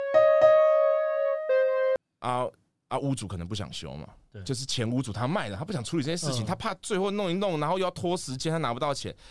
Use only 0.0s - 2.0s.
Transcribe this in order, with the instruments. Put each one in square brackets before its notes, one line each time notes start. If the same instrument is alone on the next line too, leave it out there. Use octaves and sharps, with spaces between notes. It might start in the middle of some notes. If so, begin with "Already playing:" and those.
Already playing: [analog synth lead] C#5
[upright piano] D#5
D#5
[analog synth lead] C5